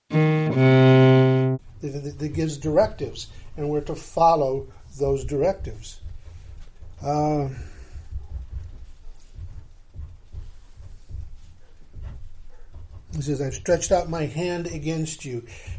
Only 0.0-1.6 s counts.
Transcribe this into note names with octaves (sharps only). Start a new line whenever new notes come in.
D#3
C3